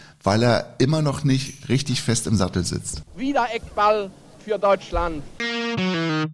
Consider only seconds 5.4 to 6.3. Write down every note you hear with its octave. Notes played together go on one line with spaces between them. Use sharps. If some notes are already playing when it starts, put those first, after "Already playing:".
Already playing: A#3
F#3
E3
D#3